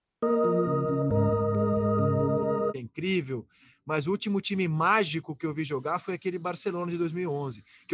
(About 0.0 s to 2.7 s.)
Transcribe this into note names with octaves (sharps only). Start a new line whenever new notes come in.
A#3 A#4 D#5
F3
C#3
C#3
G#2 A#4 D#5
G#2
G#3
G#2
C#3
G#3
G#3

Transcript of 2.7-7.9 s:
é incrível, mas o último time mágico que eu vi jogar foi aquele Barcelona de 2011, que